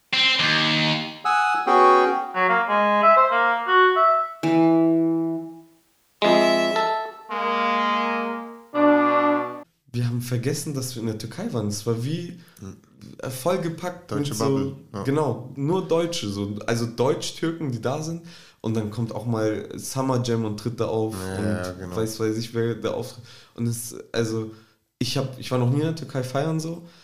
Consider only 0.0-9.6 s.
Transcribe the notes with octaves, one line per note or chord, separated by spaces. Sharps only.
C4
D#2
F#5 G#5 D#6 E6
B3 C#4 F#4 G#4 G5
F#3
A#3
G#3
E5
C5
A#3
F#4
E5
E3
F2 G#3 E5
A4
G#3 A#3
B2 D4